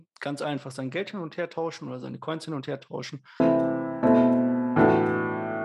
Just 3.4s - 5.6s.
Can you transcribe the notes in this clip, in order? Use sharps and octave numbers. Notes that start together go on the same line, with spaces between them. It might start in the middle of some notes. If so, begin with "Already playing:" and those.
Already playing: C3 E3 A3 C4 E4
B2 A3 C4 E4
A2 E3 A3 D4 F#4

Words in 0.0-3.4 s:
ganz einfach sein Geld hin und her tauschen oder seine Coins hin und her tauschen.